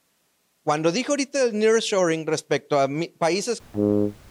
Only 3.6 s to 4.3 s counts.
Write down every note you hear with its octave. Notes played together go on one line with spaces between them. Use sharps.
G#2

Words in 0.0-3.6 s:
Cuando dije ahorita el nearshoring respecto a países